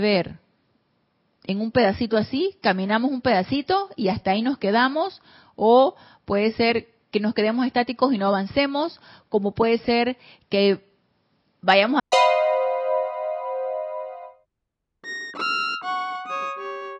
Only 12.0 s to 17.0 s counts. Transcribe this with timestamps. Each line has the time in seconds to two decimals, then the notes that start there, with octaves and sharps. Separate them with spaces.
12.12 C5 D#5 F5 F#5 B5
15.05 A#6
15.36 E6 F6
15.84 F#5 C#6
16.27 C#5 D#6
16.58 G4 C#5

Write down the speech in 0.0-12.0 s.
ver, en un pedacito así, caminamos un pedacito y hasta ahí nos quedamos, o puede ser que nos quedemos estáticos y no avancemos, como puede ser que vayamos